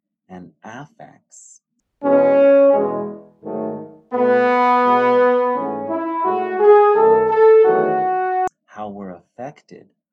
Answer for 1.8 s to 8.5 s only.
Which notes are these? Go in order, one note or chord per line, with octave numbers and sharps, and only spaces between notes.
E2 B2 G#3 C#4
E2 B2 G#3
G#2 D#3 F#3 A3
B2 A3 B3
B2 G#3
G#2 E3 A3 C#4
E4
A2 G#3 F#4
G#4
F#2 D#3 A3 A4
A4
E2 D#3 F#3 A3 F#4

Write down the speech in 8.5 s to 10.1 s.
how we're affected